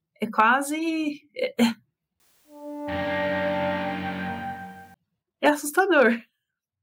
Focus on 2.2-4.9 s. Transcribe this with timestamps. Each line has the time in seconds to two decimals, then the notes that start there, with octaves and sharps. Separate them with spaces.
2.48 D4
2.88 F#2 A#3 G5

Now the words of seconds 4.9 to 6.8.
é assustador.